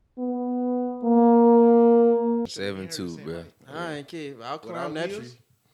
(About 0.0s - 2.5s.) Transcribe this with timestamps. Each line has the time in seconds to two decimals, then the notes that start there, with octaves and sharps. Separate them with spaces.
0.19 B3
1.04 A#3